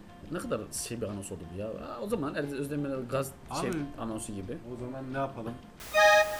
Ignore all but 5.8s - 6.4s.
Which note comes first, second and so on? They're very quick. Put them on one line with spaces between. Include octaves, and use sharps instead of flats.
D#6 D#5 G#5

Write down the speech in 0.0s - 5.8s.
Ne kadar şey bir anons oldu bu ya. Aa, o zaman Özdemir gaz şey, Abi- anonsu gibi. O zaman ne yapalım?